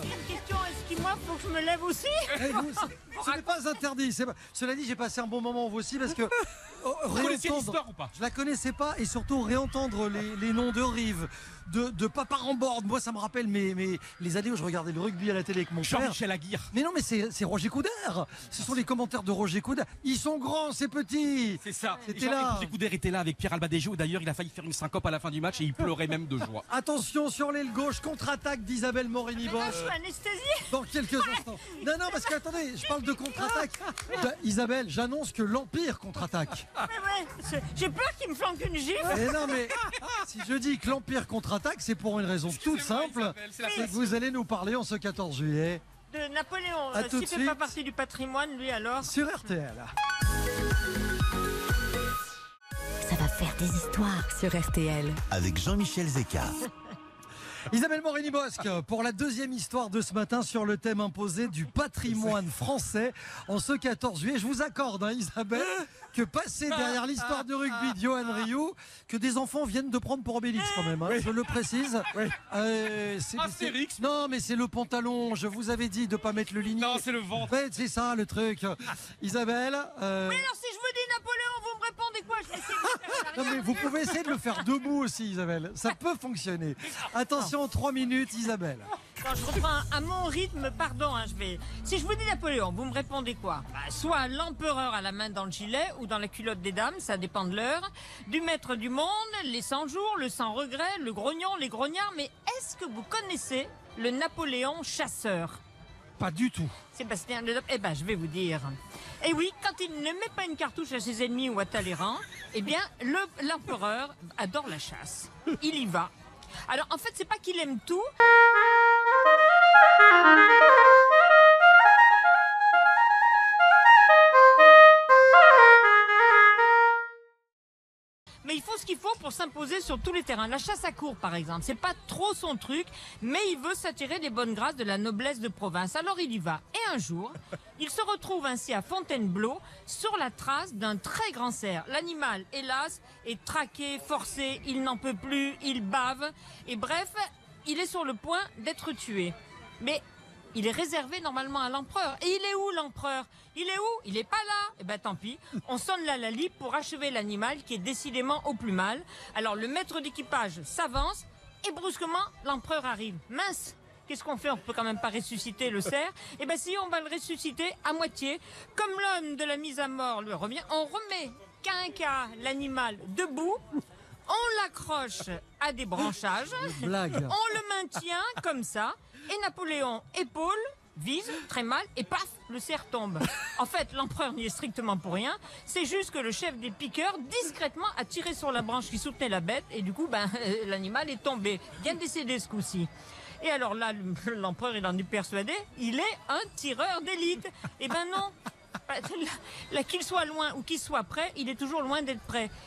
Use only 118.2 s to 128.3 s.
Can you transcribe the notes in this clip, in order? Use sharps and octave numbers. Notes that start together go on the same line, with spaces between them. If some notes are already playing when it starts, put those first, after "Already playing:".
Already playing: A#4
G#4
A#4
A#4
C5
D#5
D#5
F5
F5
G#5
D#5
F5
G#4
F4
D#4
G#4
A#4
D#5
C5
A#4
C5
D#5
F5
D#5
F5
F5
A#5
G#5
A#5
G#5
F5
G#5
G#5
F5
G#5
A#5
G#5
A#5
G#5
F5
G#5
A#5
G#5
D#5
C5
D#5
C5
F5
D#5
C5
A#4
G#4
G#4
A#4
G#4
A#4